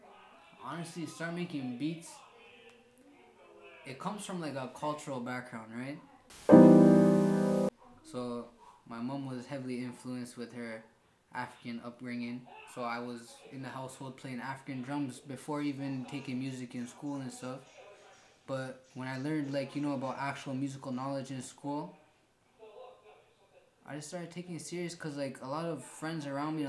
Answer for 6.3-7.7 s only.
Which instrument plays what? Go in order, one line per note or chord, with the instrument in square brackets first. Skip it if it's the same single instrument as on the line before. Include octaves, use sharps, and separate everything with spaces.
[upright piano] E3 G3 B3 D#4 C5 D5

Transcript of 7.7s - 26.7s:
so my mom was heavily influenced with her african upbringing so i was in the household playing african drums before even taking music in school and stuff but when i learned like you know about actual musical knowledge in school i just started taking it serious because like a lot of friends around me a